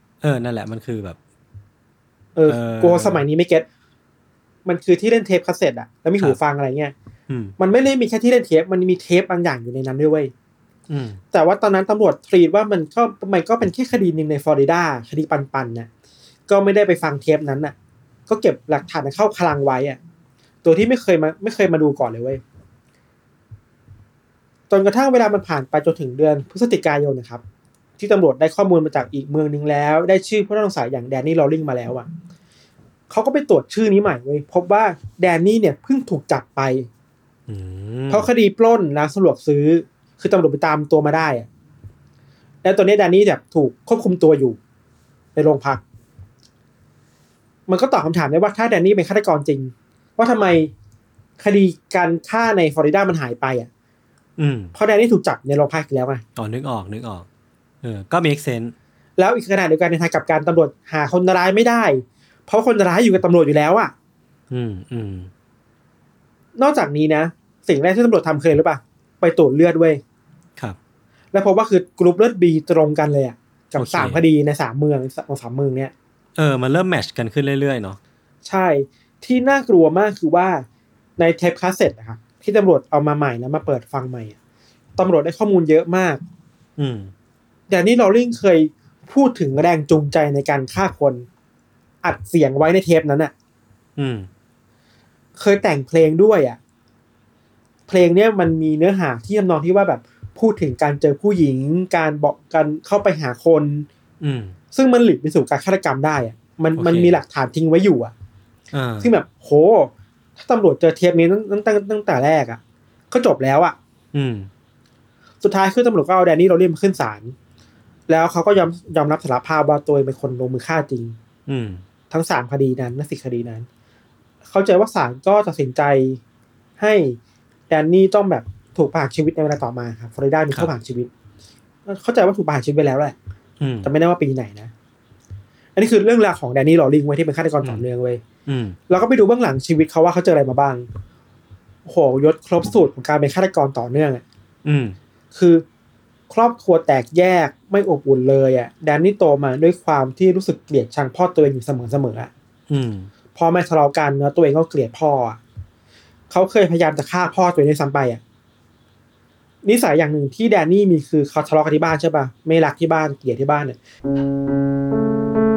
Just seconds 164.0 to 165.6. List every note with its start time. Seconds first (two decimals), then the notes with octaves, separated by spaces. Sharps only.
164.04 C#3
164.47 C#3
164.91 A3
165.35 A3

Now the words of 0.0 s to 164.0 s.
เออนั่นแหละมันคือแบบ เออเออกลัวสมัยนี้ไม่ get มันคือที่เล่นเทปคาสเซ็ตอะแล้วมีครับหูฟังอะไรเงี้ยอืมมันไม่ได้มีแค่ที่เล่นเทปมันมีเทปบางอย่างอยู่ในนั้นด้วยเว้ย อืมแต่ว่าตอนนั้นตำรวจ treat ว่ามันก็ มันก็เป็นแค่คดีหนึ่งในฟลอริดาคดีปล้นๆน่ะก็ไม่ได้ไปฟังเทปนั้นน่ะก็เก็บหลักฐานเข้าคลังไว้อะโดยที่ไม่เคยมาไม่เคยมาดูก่อนเลยเว้ยจนกระทั่งเวลามันผ่านไปจนถึงเดือนพฤศจิกายนนะครับที่ตำรวจได้ข้อมูลมาจากอีกเมืองหนึ่งแล้ว ได้ชื่อผู้ต้องสงสัยอย่างแดนนี่โรลลิงมาแล้วอะเขาก็ไปตรวจชื่อนี้ใหม่เว้ยพบว่าแดนนี่เนี่ยเพิ่งถูกจับไปอืมเพราะคดีปล้นร้านสะดวกซื้อคือตำรวจไปตามตัวมาได้อะแล้วตัวนี้แดนนี่แบบถูกควบคุมตัวอยู่ในโรงพักมันก็ตอบคำถามได้ว่าถ้าแดนนี่เป็นฆาตกรจริงว่าทำไมคดีการฆ่าในฟลอริดามันหายไปอะอืมเพราะแดนนี่ถูกจับในโรงพักอีกแล้วไงอ๋อนึกออกนึกออก เออ ก็ make sense แล้วอีกขณะเดียวกันในทางกลับกันตำรวจหาคนร้ายไม่ได้เพราะคนร้ายอยู่กับตำรวจอยู่แล้วอะอืมอืมนอกจากนี้นะสิ่งแรกที่ตำรวจทำเคยหรือเปล่าไปตรวจเลือดเว้ยครับแล้วพบว่าคือกรุ๊ปเลือดบีตรงกันเลยอะกับโอเคสามคดีในสามเมืองของสามเมืองเนี้ย เออมันเริ่ม match กันขึ้นเรื่อยๆเนาะ ใช่ที่น่ากลัวมากคือว่าในเทปคาสเซ็ตนะครับ ที่ตำรวจเอามาใหม่แล้วมาเปิดฟังใหม่อะตำรวจได้ข้อมูลเยอะมากอืมแดนนี่ลอริงเคยพูดถึงแรงจูงใจในการฆ่าคนอัดเสียงไว้ในเทปนั้นอะอืมเคยแต่งเพลงด้วยอะเพลงเนี้ยมันมีเนื้อหาที่ทำนองที่ว่าแบบพูดถึงการเจอผู้หญิงการบอกการเข้าไปหาคนอืมซึ่งมันหลีดไปสู่การฆาตกรรมได้อะ มันโอเคมันมีหลักฐานทิ้งไว้อยู่อะอ่าซึ่งแบบโหถ้าตำรวจเจอเทปนี้ตั้งตั้งตั้งตั้งแต่แรกอะก็จบแล้วอะอืมสุดท้ายคือตำรวจก็เอาแดนนี่โรลลินมาขึ้นศาลแล้วเขาก็ยอมยอมรับสารภาพว่าตัวเองเป็นคนลงมือฆ่าจริงอืมทั้งสามคดีนั้นและสี่คดีนั้นเข้าใจว่าศาลก็ตัดสินใจให้แดนนี่ต้องแบบถูกประหารชีวิตในเวลาต่อมาครับฟลอริดามีโทษประหารชีวิตเข้าใจว่าถูกประหารชีวิตไปแล้วแหละอืมแต่ไม่ได้ว่าปีไหนนะอันนี้คือเรื่องราวของแดนนี่ลอริงไว้ยที่เป็นฆาตกรต่อเนื่องเว้ยอืมเราก็ไปดูเบื้องหลังชีวิตเขาว่าเขาเจออะไรมาบ้างโอ้โหยศครบสูตรของการเป็นฆาตกรต่อเนื่องอะอืมคือครอบครัวแตกแยกไม่อบอุ่นเลยอะแดนนี่โตมาด้วยความที่รู้สึกเกลียดชังพ่อตัวเองอยู่เสมอเสมอๆอะอืมพ่อแม่ทะเลาะกันแล้วตัวเองก็เกลียดพ่ออะเขาเคยพยายามจะฆ่าพ่อตัวเองด้วยซ้ำไปอะนิสัยอย่างหนึ่งที่แดนนี่มีคือเขาทะเลาะกันที่บ้านใช่ปะไม่รักที่บ้านเกลียดที่บ้านเนี่ย